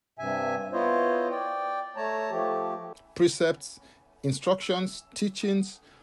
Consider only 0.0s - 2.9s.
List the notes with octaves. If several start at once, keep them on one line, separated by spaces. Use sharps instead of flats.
G2 C3 E5 G#5
B3 E4 F4 C5 C#5 D#5
D5 G5
A3 C#5 A5 A#5
F3 A3 G4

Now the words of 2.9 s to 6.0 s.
precepts, instructions, teachings,